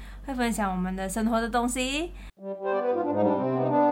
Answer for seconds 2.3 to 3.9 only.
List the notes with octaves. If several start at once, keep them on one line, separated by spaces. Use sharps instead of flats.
G3
G3
C5
B3 D5
B4
G#2
F4
G#2 D4
D#4
G3
D4
C3 C4
B3
D#4
B3 D4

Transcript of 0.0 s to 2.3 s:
会分享我们的生活的东西，